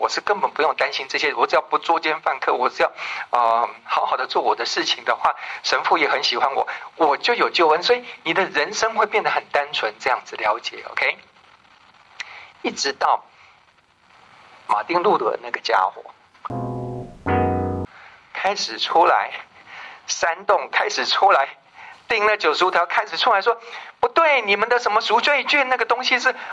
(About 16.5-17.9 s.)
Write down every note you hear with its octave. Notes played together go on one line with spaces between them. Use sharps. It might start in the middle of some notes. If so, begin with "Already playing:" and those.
Already playing: B2 G#3 C4 F4
F#2 D#3 G#3 B3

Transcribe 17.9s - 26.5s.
开始出来。煽动开始出来，定了九十五条开始出来说不对，你们的什么赎罪券那个东西是